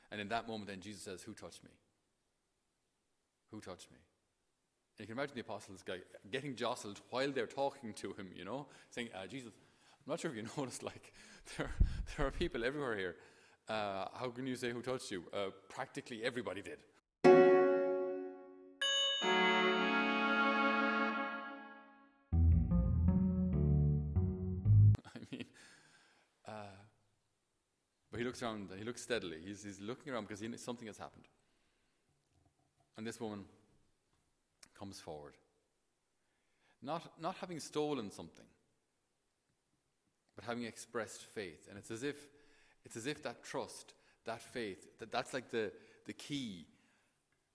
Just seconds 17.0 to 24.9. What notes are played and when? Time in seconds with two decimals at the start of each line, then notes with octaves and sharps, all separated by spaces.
17.24 C#4 F#4
18.82 C#5 G#6 F#7
19.22 F#3 A3 D#4 F5
19.77 C#4
22.33 E2
22.52 A#1
22.71 F3
22.84 E1
23.08 F#3
23.53 D2
24.16 F#2
24.65 G#1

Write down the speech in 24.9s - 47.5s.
I mean, uh, but he looks around, he looks steadily. He's, he's looking around because he, something has happened. And this woman comes forward. Not, not having stolen something, but having expressed faith. And it's as if, it's as if that trust, that faith, that, that's like the, the key